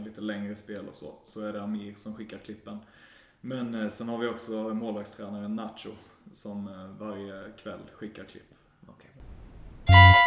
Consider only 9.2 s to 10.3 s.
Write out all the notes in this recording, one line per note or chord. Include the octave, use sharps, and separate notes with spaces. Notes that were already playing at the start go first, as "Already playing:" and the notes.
F#2 F5 B5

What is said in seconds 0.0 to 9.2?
lite längre spel och så, så är det Amir som skickar klippen. Men sen har vi också målvaktstränaren Nacho som varje kväll skickar klipp. Okay.